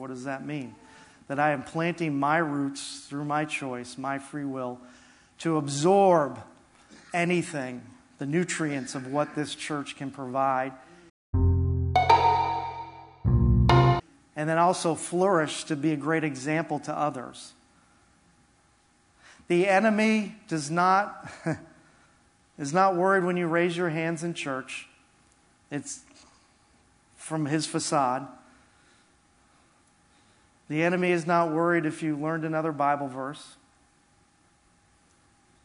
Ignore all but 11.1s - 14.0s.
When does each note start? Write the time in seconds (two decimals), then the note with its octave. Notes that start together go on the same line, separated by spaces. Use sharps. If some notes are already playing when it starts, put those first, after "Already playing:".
11.34 F1 C3
11.96 F#5
12.09 E4 G5 A#5
13.25 D1 B1 A#2
13.69 C3 F4 F#4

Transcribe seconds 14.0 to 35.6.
and then also flourish to be a great example to others. The enemy does not is not worried when you raise your hands in church. It's from his facade. The enemy is not worried if you learned another Bible verse.